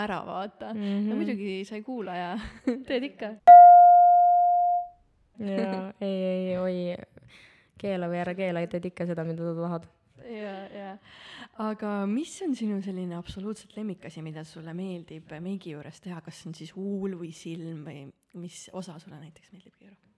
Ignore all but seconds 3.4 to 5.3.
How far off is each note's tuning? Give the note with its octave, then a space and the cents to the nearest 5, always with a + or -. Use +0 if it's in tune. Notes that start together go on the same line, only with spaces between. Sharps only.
F5 +20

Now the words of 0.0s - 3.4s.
ära, vaata mm. -hmm. no muidugi sa ei kuula ja teed ikka.